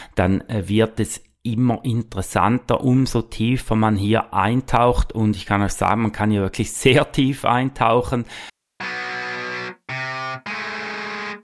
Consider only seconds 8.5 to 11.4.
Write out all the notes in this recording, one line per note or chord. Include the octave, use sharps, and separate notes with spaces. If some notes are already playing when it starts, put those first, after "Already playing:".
F#3 B3
C3
G#3 A3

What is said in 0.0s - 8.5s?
Dann äh, wird es immer interessanter, umso tiefer man hier eintaucht. Und ich kann euch sagen, man kann hier wirklich sehr tief eintauchen.